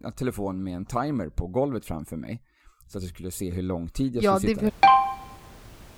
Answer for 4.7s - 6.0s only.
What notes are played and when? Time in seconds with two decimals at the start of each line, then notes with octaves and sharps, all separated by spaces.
4.83 G5 C6